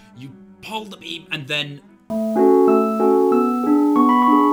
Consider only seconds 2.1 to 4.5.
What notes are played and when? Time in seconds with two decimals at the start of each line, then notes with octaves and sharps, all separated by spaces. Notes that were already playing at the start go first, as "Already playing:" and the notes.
Already playing: A3
2.36 C#4 F#4 A4
2.68 A3 E6
3.00 C#4 F#4 A4
3.31 B3 E6
3.64 D4 G#4
3.96 B3 C#6
4.09 B5
4.22 C#6
4.28 D4 G#4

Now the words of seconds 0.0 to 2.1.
You pull the beam, and then